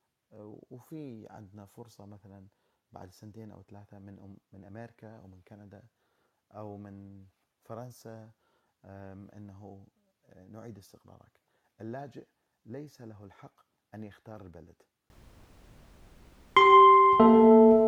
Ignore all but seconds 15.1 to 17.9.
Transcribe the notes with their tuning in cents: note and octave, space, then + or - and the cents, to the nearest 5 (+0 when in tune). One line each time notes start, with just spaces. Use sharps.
G4 -15 C6 +0
A#3 -15 A4 +0 E5 +0